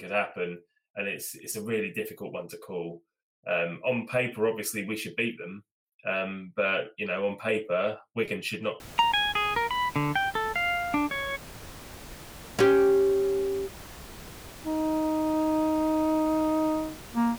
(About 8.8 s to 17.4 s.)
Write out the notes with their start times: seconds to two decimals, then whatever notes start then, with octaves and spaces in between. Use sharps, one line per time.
8.99 A#5
9.14 G#5
9.35 G#4
9.56 A#4
9.71 B5
9.96 D3
10.16 G5
10.35 A4
10.56 F5
10.94 D4
11.11 C#5
12.59 C#4 G4
14.65 D#4
17.15 A#3